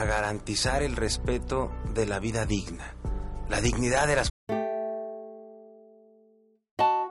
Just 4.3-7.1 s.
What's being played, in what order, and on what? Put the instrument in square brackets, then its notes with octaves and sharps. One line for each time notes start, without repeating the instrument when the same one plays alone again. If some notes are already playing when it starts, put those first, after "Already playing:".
[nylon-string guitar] A3 G4
[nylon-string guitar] F#4 [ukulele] D#5 A5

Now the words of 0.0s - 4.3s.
garantizar el respeto de la vida digna, la dignidad de las